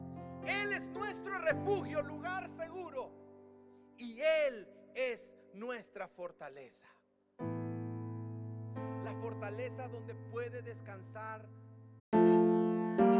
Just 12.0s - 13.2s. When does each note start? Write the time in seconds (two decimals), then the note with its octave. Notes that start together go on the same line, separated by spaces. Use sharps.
12.13 F3 A3
12.98 G3 A#3